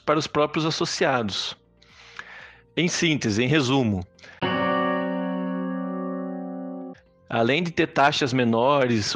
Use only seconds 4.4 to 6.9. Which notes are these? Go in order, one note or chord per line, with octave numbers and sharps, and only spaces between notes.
F#3 C4 F#4 C#5 D5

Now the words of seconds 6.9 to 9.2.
além de ter taxas menores,